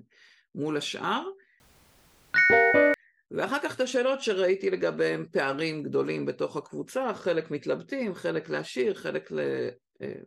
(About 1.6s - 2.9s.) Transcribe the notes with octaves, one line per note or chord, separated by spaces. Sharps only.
F#6 A#6 C#7
G4 A#4 F5
D4 B4 D#5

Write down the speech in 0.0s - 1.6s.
מול השאר.